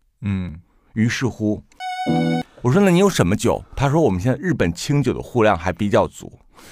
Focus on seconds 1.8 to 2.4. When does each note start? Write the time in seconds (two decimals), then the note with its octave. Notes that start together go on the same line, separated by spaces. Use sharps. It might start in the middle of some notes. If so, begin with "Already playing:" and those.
Already playing: F#5
2.06 E3 B3 D4